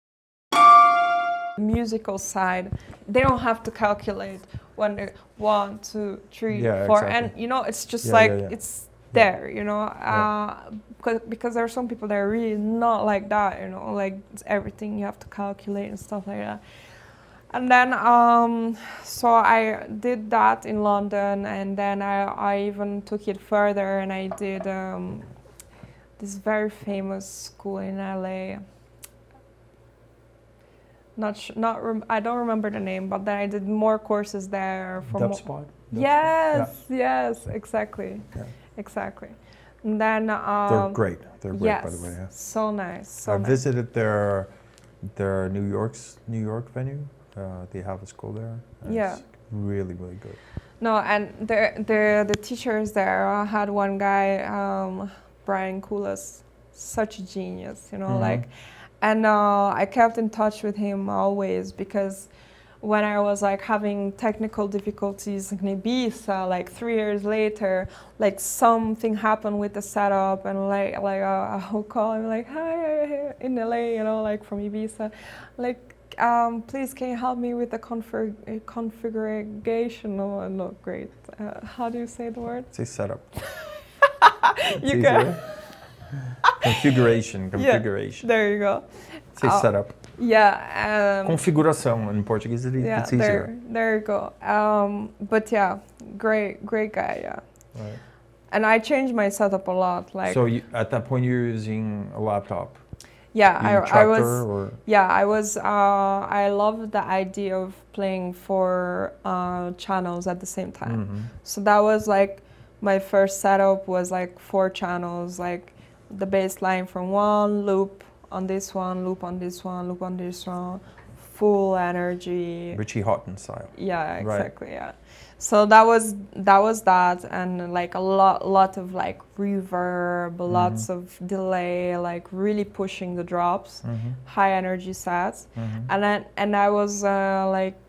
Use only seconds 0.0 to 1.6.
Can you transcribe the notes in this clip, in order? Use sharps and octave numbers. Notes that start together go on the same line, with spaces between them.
F5 C#6 D6